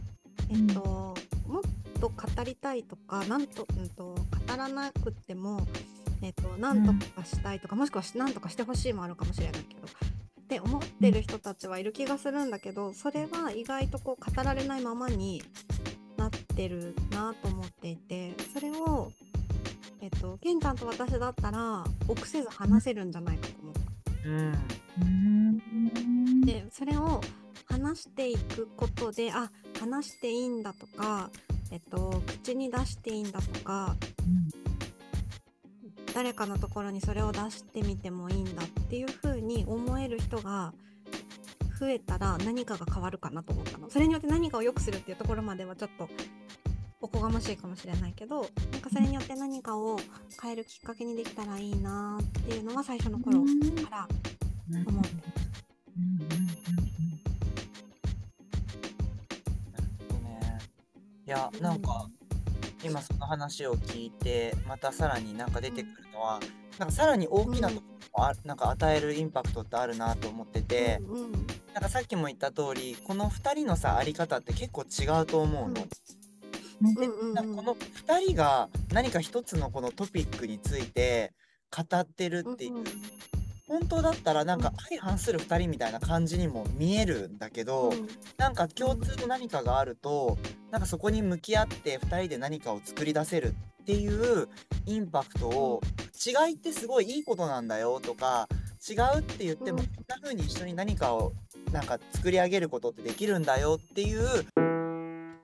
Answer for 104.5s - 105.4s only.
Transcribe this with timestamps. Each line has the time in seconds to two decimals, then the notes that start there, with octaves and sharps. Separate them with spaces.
104.57 E3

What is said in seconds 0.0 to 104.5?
えっと、もっと語りたいとかなんと,、うん、と語らなくってもえっとなんとかしたいとか、もしくはしなんとかしてほしいもあるかもしれないけどって思ってる人たちはいる気がするんだけどそれは意外とこう語られないままになってるなと思っていてそれをえっとケンちゃんと私だったら臆せず話せるんじゃないかと思った。うんうんでそれを話していくことであ話していいんだとか、えっと、口に出していいんだとか誰かのところにそれを出してみてもいいんだっていう風に思える人が増えたら何かが変わるかなと思ったの。それによって何かを良くするっていうところまではちょっとおこがましいかもしれないけどなんかそれによって何かを変えるきっかけにできたらいいなっていうのは最初の頃から思ってなるほどね。いや、なんか、今その話を聞いて、またさらになんか出てくるのは、なんかさらに大きなとこ ろもあなんか与えるインパクトってあるなと思ってて、うんうんなんかさっきも言った通り、この2人のさ、あり方って結構違うと思うの。でこの2人が何か一つのこのトピックについて 語ってるっていう、うんうん 本当だったらなんか相反する2人みたいな感じにも見えるんだけど、うん。なんか共通の何かがあると なんかそこに向き合って2人で何かを作り出せるっていう インパクトを違いってすごいいいことなんだよとか違うって言ってもうん。こんな風に一緒に何かをなんか作り上げることってできるんだよっていう